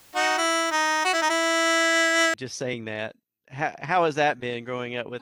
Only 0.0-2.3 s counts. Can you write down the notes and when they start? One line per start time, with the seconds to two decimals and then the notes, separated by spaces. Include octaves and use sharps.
0.15 D#4 F#4
0.38 E4
0.72 D#4
1.05 F#4
1.13 E4
1.22 D#4
1.30 E4